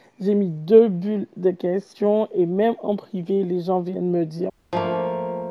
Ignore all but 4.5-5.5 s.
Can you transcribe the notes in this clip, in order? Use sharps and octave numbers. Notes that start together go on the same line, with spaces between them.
F3 A3 A#3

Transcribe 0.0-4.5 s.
J'ai mis deux bulles de questions et même en privé, les gens viennent me dire